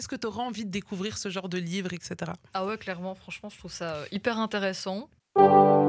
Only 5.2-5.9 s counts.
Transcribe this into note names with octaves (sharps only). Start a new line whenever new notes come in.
G2 D3 G3 G4